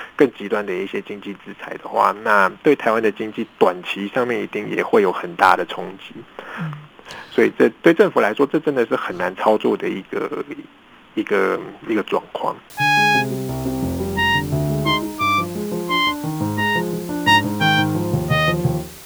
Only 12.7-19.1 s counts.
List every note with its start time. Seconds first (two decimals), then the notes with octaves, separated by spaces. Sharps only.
12.79 D3 G#5
12.97 G#3
13.14 C3
13.31 G3
13.49 C2
13.65 C3
13.83 F1
14.00 G3
14.17 F1 A#5
14.34 D3
14.52 D2
14.69 G#3
14.86 D#4 C6
15.02 D#4
15.20 G2 D6
15.38 F3
15.55 G#3
15.72 F3
15.89 D4 C6
16.07 D4
16.24 D#3
16.40 G#2
16.58 G#3 A#5
16.75 F3
16.93 F3
17.09 D4
17.26 G#2 A#5
17.44 G#2
17.61 D#3 G5
17.78 G#2
17.95 F3
18.13 D#2
18.30 D#2 D#5
18.48 F3
18.64 D#2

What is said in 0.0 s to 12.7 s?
更极端的一些经济制裁的话，那对台湾的经济短期上面一定也会有很大的冲击。嗯，所以这对政府来说，这真的是很难操作的一个一个一个状况。